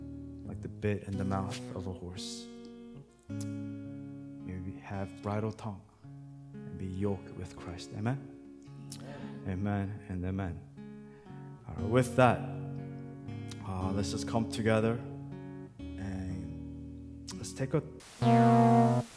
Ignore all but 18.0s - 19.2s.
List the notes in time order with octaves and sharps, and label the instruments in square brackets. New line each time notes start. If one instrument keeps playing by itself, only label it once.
[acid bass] B2 [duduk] A#3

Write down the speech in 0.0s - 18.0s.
like the bit in the mouth of a horse. May we have bridle tongue and be yoked with Christ. Amen? Amen, and amen. All right, with that, uh, let's just come together and let's take a